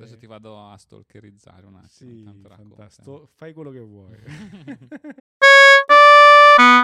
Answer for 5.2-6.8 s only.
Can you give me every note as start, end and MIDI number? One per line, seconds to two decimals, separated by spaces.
5.42 5.76 73
5.90 6.56 74
6.59 6.79 59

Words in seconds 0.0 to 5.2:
Adesso ti vado a stalkerizzare un attimo. Sì, fantastico. Fai quello che vuoi.